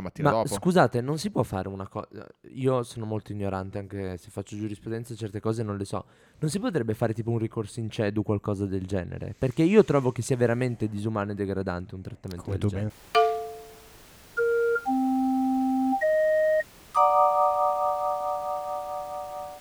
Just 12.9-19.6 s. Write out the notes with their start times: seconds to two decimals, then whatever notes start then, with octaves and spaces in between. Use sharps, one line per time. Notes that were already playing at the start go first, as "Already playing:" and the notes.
13.15 A4 F5 D6
14.37 A#4
14.86 C4
16.02 D#5
16.95 D5 F#5 A#5 D6 D#6